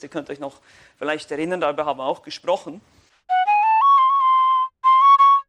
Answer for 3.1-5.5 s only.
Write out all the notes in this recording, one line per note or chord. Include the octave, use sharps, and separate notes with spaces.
F#5
G#5
A5
C#6
C6
C#6
C6
C6
C#6
C#6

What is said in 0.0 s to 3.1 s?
Ihr könnt euch noch vielleicht erinnern, darüber haben wir auch gesprochen.